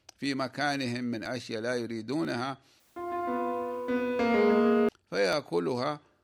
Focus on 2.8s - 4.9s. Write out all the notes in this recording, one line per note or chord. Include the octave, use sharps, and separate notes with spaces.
F4
F4
B3
B3
A#3
G#3
G#3